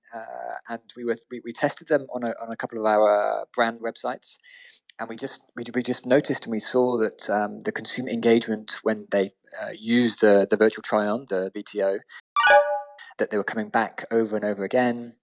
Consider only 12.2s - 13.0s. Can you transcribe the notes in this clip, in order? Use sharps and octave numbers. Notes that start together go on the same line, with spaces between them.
D5 G#5 A#5 D6 F#6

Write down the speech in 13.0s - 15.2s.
that they were coming back over and over again.